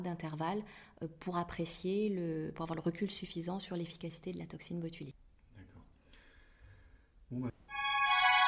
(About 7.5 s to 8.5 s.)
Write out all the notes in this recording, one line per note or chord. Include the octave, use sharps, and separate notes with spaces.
G#5 C#6
F#5 B5